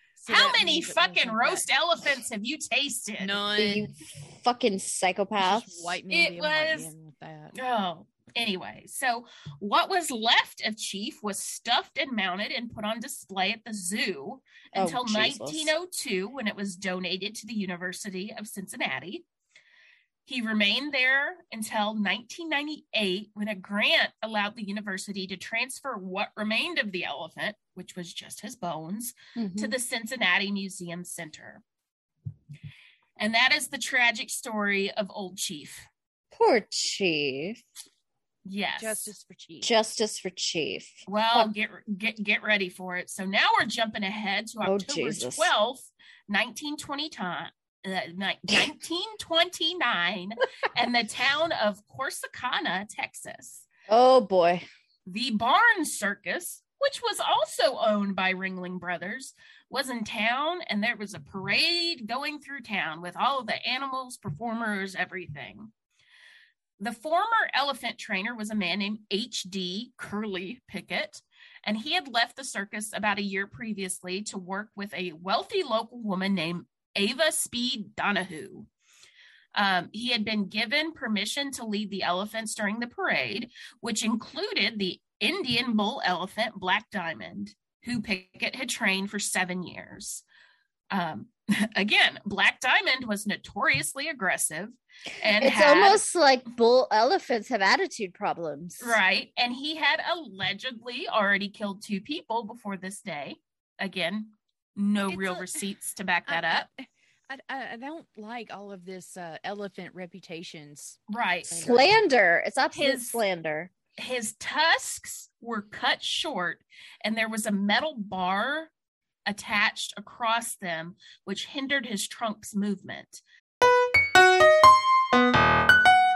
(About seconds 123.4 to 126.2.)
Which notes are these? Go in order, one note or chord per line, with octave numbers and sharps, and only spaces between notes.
B4
C#7
F#4
D#5
C6
B3
D#1
F#6
F#5